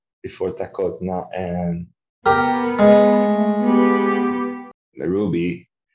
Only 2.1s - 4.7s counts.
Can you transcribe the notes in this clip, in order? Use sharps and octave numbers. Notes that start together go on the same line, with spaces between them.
B3 G4 A#4
G#3
A3
B3 G4